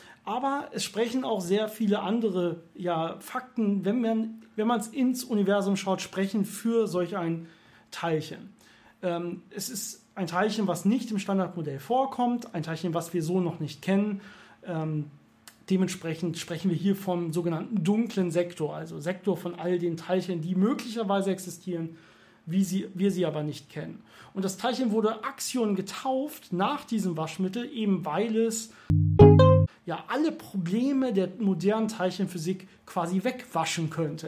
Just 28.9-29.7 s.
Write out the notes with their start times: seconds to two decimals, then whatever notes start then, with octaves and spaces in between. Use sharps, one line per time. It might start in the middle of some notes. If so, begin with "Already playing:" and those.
Already playing: G2 D#3 D4
29.19 G2 D#3 B3 D4 G#4
29.39 C5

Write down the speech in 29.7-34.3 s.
ja alle Probleme der modernen Teilchenphysik quasi wegwaschen könnte.